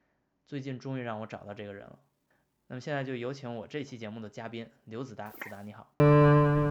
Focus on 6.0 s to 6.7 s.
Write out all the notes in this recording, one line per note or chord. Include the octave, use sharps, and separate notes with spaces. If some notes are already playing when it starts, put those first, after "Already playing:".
Already playing: D3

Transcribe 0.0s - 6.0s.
最近终于让我找到这个人了。那么现在就有请我这期节目的嘉宾刘子达，子达你好。